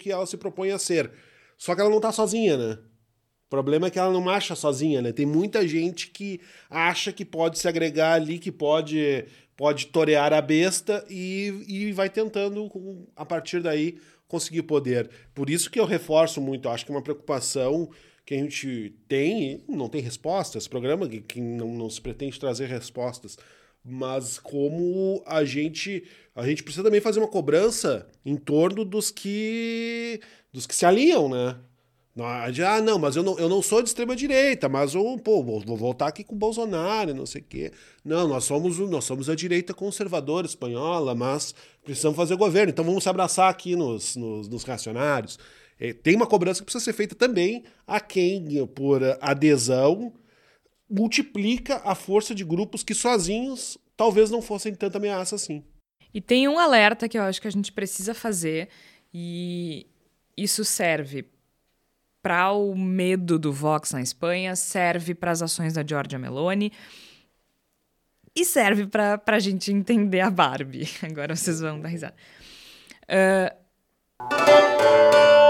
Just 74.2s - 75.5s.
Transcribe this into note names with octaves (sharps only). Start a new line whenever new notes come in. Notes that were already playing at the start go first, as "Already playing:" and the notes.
Already playing: B2
D4
E4
D4 G4
A2 A3 D4
D4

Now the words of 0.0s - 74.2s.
que ela se propõe a ser. Só que ela não está sozinha, né? O problema é que ela não acha sozinha, né? Tem muita gente que acha que pode se agregar ali, que pode pode torear a besta e, e vai tentando, a partir daí, conseguir poder. Por isso que eu reforço muito, acho que é uma preocupação que a gente tem, não tem respostas, programa que, que não, não se pretende trazer respostas, mas como a gente a gente precisa também fazer uma cobrança em torno dos que dos que se alinham, né? Ah, não, mas eu não, eu não sou de extrema direita, mas eu, pô, vou, vou voltar aqui com o Bolsonaro, não sei o quê. Não, nós somos, nós somos a direita conservadora espanhola, mas precisamos fazer governo, então vamos se abraçar aqui nos, nos, nos reacionários. É, tem uma cobrança que precisa ser feita também a quem, por adesão, multiplica a força de grupos que sozinhos talvez não fossem tanta ameaça assim. E tem um alerta que eu acho que a gente precisa fazer, e isso serve para o medo do Vox na Espanha, serve para as ações da Giorgia Meloni, E serve pra, pra gente entender a Barbie. Agora vocês vão dar risada. Uh,